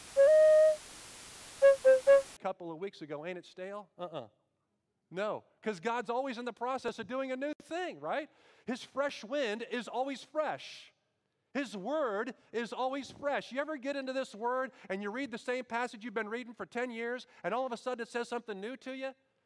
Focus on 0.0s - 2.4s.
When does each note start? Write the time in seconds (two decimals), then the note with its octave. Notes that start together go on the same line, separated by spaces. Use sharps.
0.17 C#5
0.27 D#5
1.62 C#5
1.85 C5
2.07 C#5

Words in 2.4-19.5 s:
couple of weeks ago, ain't it stale? Uh uh-uh. uh no, because God's always in the process of doing a new thing, right? His fresh wind is always fresh. His word is always fresh. You ever get into this word and you read the same passage you've been reading for 10 years and all of a sudden it says something new to you?